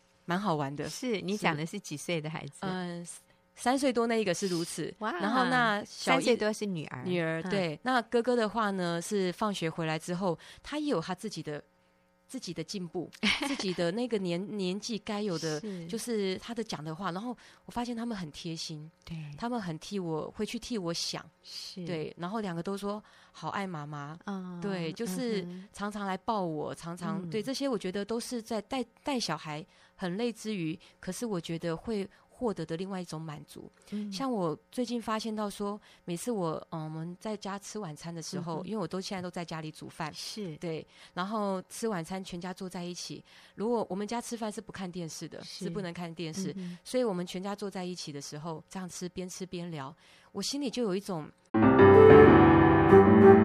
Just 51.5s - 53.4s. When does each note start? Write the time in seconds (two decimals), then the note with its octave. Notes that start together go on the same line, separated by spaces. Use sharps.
51.54 A2
51.62 C2 C3
51.79 G2 G3
51.94 A4
52.10 D2 D3
52.26 E2 E3
52.90 G2 G3 G4
53.05 A2 A3
53.22 A2 A3 G4